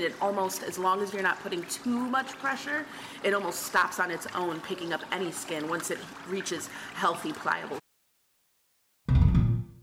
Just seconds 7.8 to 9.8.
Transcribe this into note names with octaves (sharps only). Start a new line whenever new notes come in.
B2
F2
C#3
F3
A#2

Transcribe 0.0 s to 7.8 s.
it almost, as long as you're not putting too much pressure, it almost stops on its own picking up any skin once it reaches healthy, pliable